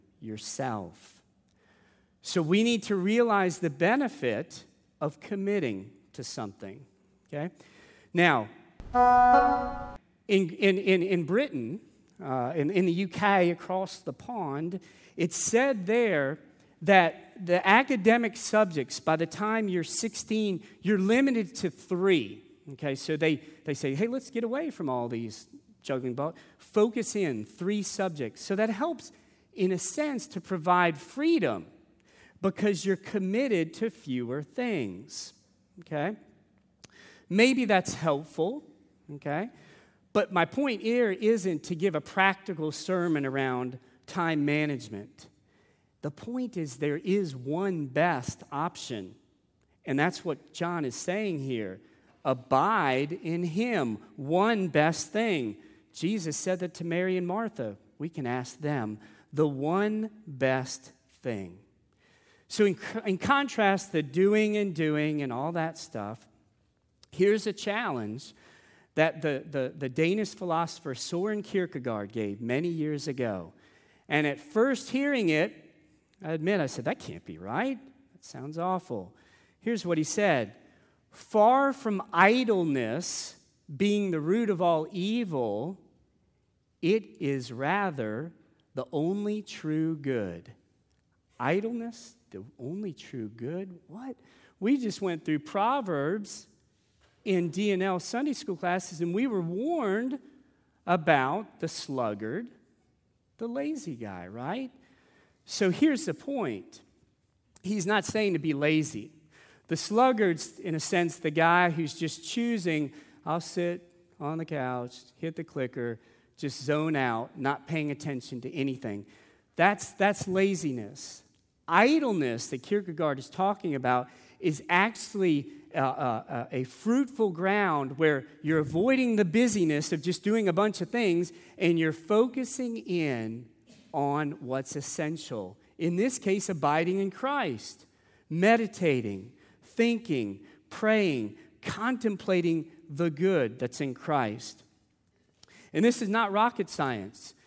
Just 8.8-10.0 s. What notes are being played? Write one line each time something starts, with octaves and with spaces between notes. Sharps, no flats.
B3
C#4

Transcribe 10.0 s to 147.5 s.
in, in, in, in Britain, uh, in, in the UK, across the pond, it's said there that the academic subjects, by the time you're 16, you're limited to three. Okay, so they, they say, hey, let's get away from all these juggling ball. Focus in three subjects. So that helps, in a sense, to provide freedom because you're committed to fewer things. Okay? Maybe that's helpful. Okay? But my point here isn't to give a practical sermon around time management. The point is, there is one best option. And that's what John is saying here. Abide in him. One best thing. Jesus said that to Mary and Martha. We can ask them the one best thing. So, in, in contrast, the doing and doing and all that stuff, here's a challenge that the, the, the Danish philosopher Soren Kierkegaard gave many years ago. And at first hearing it, I admit, I said, that can't be right. That sounds awful. Here's what he said Far from idleness being the root of all evil, it is rather the only true good. Idleness, the only true good? What? We just went through Proverbs in DNL Sunday school classes, and we were warned about the sluggard, the lazy guy, right? So here's the point He's not saying to be lazy. The sluggard's, in a sense, the guy who's just choosing, I'll sit on the couch, hit the clicker, just zone out, not paying attention to anything. That's, that's laziness. Idleness that Kierkegaard is talking about is actually uh, uh, uh, a fruitful ground where you're avoiding the busyness of just doing a bunch of things and you're focusing in on what's essential. In this case, abiding in Christ, meditating, thinking, praying, contemplating the good that's in Christ. And this is not rocket science.